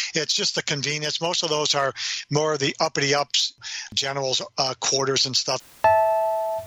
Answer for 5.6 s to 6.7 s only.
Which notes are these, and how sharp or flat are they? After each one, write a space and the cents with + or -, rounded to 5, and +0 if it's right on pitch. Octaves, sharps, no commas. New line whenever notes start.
E5 -15 A5 -10